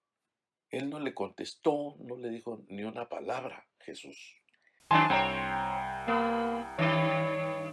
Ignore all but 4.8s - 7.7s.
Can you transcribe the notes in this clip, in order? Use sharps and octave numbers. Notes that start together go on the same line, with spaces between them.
D#3 F#3 D4 G#5 A5 C6
C2 C4 C#5 G5 A#5
A#3 B3
G2 D#3 C#5